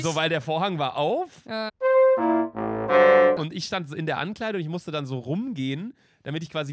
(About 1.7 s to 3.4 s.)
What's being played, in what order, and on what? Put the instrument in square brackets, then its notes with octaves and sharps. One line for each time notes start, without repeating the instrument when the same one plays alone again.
[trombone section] C5
A#2 E4
A1
G2 D3 F#3 C5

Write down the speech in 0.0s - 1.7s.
So, weil der Vorhang war auf Ja.